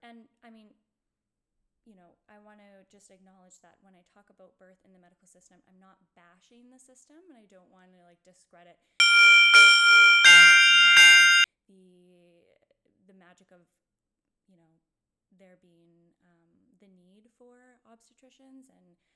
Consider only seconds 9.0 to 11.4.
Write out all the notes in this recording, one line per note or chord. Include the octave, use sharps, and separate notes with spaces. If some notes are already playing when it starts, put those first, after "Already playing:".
Already playing: F6 D7 G7
F6 D7 G7
G6 C7 F7
G6 C7 F7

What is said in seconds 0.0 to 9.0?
And I mean, you know, I want to just acknowledge that when I talk about birth in the medical system, I'm not bashing the system and I don't want to like discredit